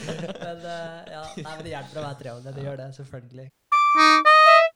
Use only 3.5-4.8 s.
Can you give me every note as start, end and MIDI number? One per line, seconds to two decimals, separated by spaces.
3.72 4.19 86
3.97 4.16 63
4.26 4.58 75
4.46 4.65 76